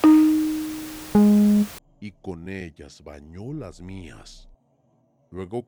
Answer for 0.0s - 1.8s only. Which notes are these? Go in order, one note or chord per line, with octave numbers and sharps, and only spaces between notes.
D#4
G#3